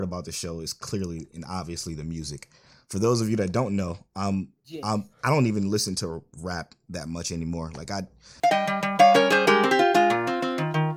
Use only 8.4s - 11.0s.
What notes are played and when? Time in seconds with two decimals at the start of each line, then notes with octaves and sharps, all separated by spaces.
8.43 F5
8.51 G3 D#5 G5
8.67 G3
8.83 G3
8.99 G3 C#5 F5
9.14 C#4 A#4 C#5
9.30 G3 G#4 C5
9.47 G#3 G4 A#4
9.64 C4
9.71 G4
9.79 F4
9.94 G#3 F4
10.10 A#2
10.27 C4
10.42 C4
10.58 D#3
10.74 D#3